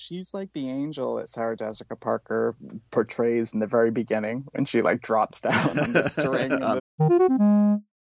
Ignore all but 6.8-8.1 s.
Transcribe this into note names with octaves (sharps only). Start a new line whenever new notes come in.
D#3
F4
F#4
C4
G#3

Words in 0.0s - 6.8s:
She's like the angel that Sarah Jessica Parker portrays in the very beginning when she like drops down on the string in the,